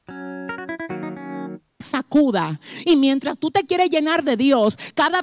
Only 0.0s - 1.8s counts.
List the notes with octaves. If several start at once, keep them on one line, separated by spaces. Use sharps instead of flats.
F#3 C#4
A#4
F#4
E4
E4
D#3 F#3 A#3 F#4
D#4
C#4